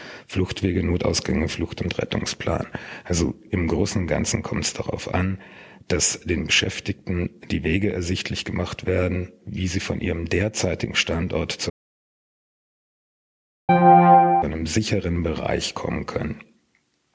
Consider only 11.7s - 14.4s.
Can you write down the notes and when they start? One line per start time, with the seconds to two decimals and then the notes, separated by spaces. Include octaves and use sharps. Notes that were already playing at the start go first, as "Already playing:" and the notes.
13.69 F3 G5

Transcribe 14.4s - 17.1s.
einem sicheren Bereich kommen können.